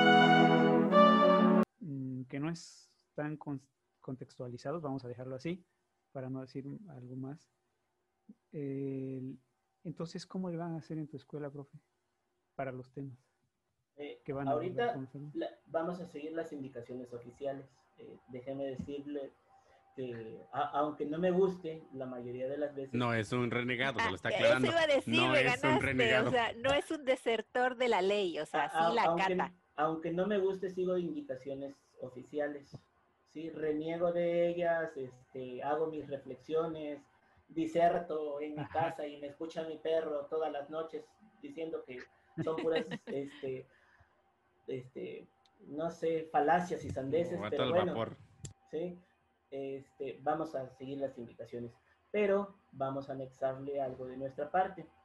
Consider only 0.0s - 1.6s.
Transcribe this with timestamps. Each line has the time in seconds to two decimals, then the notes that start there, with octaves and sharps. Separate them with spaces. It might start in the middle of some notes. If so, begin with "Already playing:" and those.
Already playing: E3 G#3 B3 F#5
0.93 F#3 A3 C#4 D5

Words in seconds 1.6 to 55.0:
mm, que no es tan contextualizados, vamos a dejarlo así, para no decir algo más. entonces, ¿cómo le van a hacer en tu escuela, profe, para los temas? Eh, ahorita vamos a seguir las indicaciones oficiales. Eh, déjeme decirle este, aunque no me guste, la mayoría de las veces. No es un renegado, se lo está ah, aclarando. Eso iba a decir, no es un renegado. O sea, no es un desertor de la ley, o sea, sí la aunque, cata. Aunque no me guste, sigo indicaciones oficiales. Sí, reniego de ellas, este, hago mis reflexiones, diserto en mi casa y me escucha mi perro todas las noches diciendo que son puras, este, este, no sé, falacias y sandeces, pero bueno, vapor. sí, este, vamos a seguir las indicaciones, pero vamos a anexarle algo de nuestra parte.